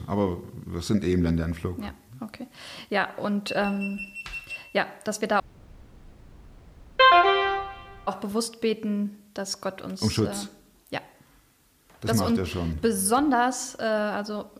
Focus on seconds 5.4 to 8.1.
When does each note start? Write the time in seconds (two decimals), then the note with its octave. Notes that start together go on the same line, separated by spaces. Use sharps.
7.00 C5
7.12 F4
7.23 G4